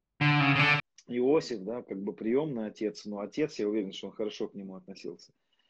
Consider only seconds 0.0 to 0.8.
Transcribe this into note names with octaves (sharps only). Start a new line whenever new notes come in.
D3
C#3
C#3
D3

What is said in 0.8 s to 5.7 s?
Иосиф, да, как бы приемный отец, но отец, я уверен, что он хорошо к нему относился.